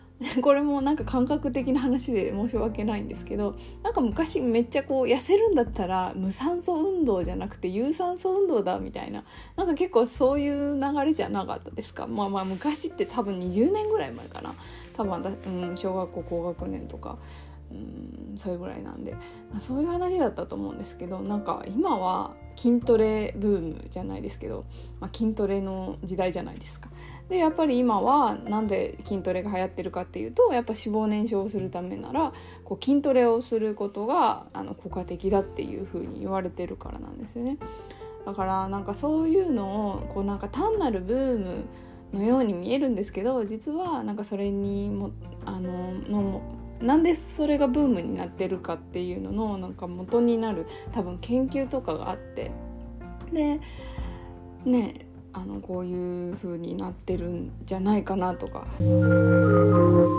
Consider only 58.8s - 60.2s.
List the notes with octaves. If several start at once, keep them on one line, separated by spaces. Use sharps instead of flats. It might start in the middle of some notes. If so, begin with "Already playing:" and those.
Already playing: G#2 F3
A#4
G#4
F4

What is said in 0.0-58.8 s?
これもなんか感覚的な話で申し訳ないんですけどなんか昔めっちゃこう痩せるんだったら無酸素運動じゃなくて有酸素運動だみたいななんか結構そういう流れじゃなかったですか？まあまあ昔って多分20年ぐらい前かな。多分私、うん、小学校高学年とか。うんそれぐらいなんで、まあ、そういう話だったと思うんですけどなんか今は筋トレブームじゃないですけど、まあ、筋トレの時代じゃないですか。でやっぱり今はなんで筋トレが流行ってるかっていうとやっぱ脂肪燃焼するためならこう筋トレをすることがあの効果的だっていうふうに言われてるからなんですよね。だからなんかそういうのをこうなんか単なるブームのように見えるんですけど実はなんかそれにもあののなんでそれがブームになってるかっていうののなんか元になる多分研究とかがあって。でねあのこういう風になってるんじゃないかなとか